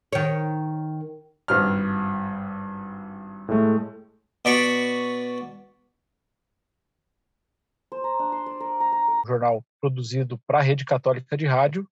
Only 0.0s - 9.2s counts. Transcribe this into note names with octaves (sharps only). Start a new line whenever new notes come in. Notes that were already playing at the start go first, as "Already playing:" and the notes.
D#3 C#5
G#1 G2 F6
A2 G#3 A3
B2 D5 B5 C#6
C5
A#5
D4
C6
D5
A#4
A#5
A#5
A#4